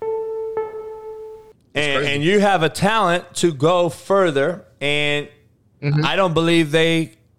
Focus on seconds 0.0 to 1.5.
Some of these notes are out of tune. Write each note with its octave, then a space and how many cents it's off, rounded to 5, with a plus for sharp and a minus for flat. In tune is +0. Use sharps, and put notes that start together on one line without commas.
A4 +10
A4 -15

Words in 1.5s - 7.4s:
and, and you have a talent to go further. And I don't believe they